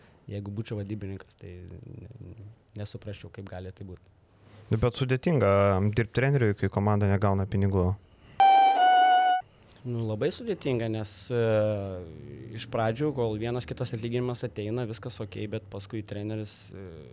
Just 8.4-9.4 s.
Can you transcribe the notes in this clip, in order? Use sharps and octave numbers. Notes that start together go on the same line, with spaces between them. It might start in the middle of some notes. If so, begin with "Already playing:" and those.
Already playing: G5
F#5